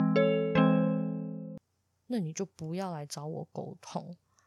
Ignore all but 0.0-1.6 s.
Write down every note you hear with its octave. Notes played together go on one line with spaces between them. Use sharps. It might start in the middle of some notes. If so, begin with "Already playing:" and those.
Already playing: E3 G#3 C4
A4 C#5
E3 G#3 C4 C5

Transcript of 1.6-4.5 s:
那你就不要来找我沟通。